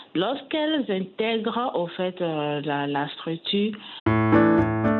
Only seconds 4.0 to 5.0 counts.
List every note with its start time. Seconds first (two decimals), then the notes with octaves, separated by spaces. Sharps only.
4.06 A2
4.32 E3 A3 D4
4.58 A2
4.84 A3 D4